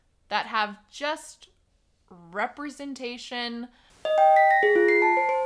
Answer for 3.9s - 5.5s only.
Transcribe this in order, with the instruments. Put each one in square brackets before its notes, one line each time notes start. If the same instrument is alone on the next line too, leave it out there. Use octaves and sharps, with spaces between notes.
[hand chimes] D#5
G5
B6
A#6
G#4
F4
C7
A5
C5
C5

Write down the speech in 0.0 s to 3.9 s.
that have just representation